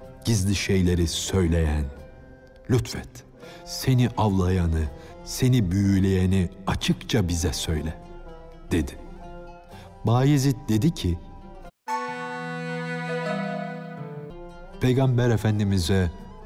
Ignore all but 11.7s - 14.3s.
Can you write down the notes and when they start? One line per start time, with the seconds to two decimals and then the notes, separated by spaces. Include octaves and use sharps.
11.88 B3 A5 C#6
12.07 E3
12.68 A#5 C7
13.08 B4 E5
13.26 G3 D#5 F5
13.97 D3 A3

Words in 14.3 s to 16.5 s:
Peygamber Efendimiz'e